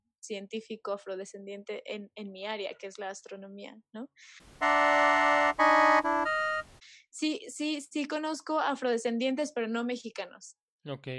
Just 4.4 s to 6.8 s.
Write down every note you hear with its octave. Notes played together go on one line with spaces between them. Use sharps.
D4 D5 E5 F#5 A#5 C6
D4 D#4 D#5 G#5 B5 C#6
D4 E4
D#5 F6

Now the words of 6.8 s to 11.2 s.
Sí, sí, sí conozco afrodescendientes, pero no mexicanos. Ok.